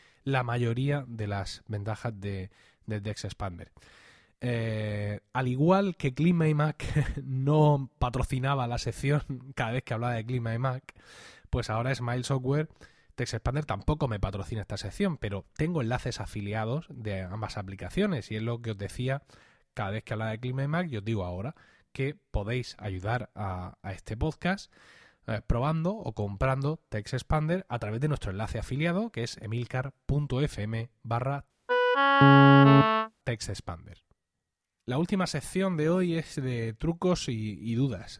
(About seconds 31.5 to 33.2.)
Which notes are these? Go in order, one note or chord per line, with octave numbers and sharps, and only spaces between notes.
B4
C#4
C#3
A3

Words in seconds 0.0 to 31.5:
la mayoría de las ventajas de, de Text Expander. Eh, al igual que Clima Mac no patrocinaba la sección cada vez que hablaba de Clima y Mac, pues ahora Smile Software TextExpander tampoco me patrocina esta sección, pero tengo enlaces afiliados de ambas aplicaciones y es lo que os decía cada vez que hablaba de Clima Mac, yo os digo ahora que podéis ayudar a, este podcast eh, probando o comprando TextExpander a través de nuestro enlace afiliado que es emilcar.fm barra